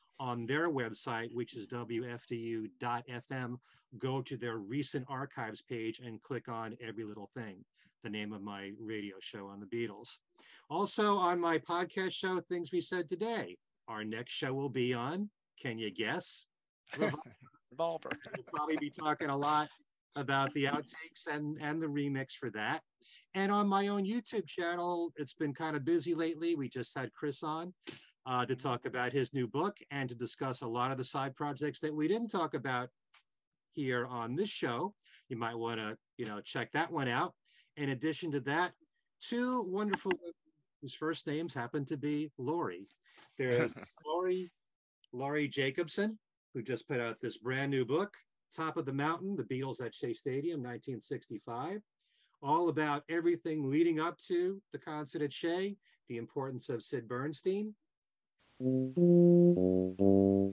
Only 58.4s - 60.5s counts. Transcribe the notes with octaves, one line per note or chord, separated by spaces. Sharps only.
C3
F3
F#2
G2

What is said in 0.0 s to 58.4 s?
on their website, which is wfdu.fm. Go to their recent archives page and click on Every Little Thing, the name of my radio show on the Beatles. Also, on my podcast show, Things We Said Today, our next show will be on, can you guess? Revolver. We'll probably be talking a lot about the outtakes and, and the remix for that. And on my own YouTube channel, it's been kind of busy lately. We just had Chris on uh, to talk about his new book and to discuss a lot of the side projects that we didn't talk about here on this show. You might want to, you know, check that one out. In addition to that, two wonderful whose first names happen to be Lori. There's Lori, Laurie Jacobson, who just put out this brand new book, Top of the Mountain, The Beatles at Shea Stadium, 1965, all about everything leading up to the concert at Shea, the importance of Sid Bernstein,